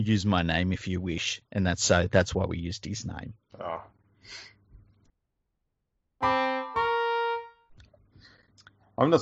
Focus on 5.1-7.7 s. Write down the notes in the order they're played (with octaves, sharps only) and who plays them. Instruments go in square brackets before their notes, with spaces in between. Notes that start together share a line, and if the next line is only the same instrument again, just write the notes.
[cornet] C4 [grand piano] A5 B5 D6
[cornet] A#4 [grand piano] C#6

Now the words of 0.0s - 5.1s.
use my name if you wish. And that's so that's why we used his name. Oh.